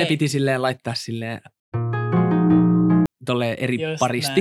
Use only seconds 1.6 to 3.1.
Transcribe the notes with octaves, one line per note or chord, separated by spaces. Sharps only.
A#2
G#4
F3 G#3 F#4
D#4
A#2 D#4
F3 G#3